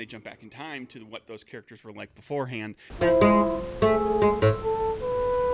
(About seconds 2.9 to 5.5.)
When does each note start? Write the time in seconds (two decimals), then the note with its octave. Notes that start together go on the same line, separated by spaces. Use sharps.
3.01 F3 E4
3.21 G#3
3.82 A3 G#4
4.22 G#3
4.42 A2
4.63 A4
5.03 B4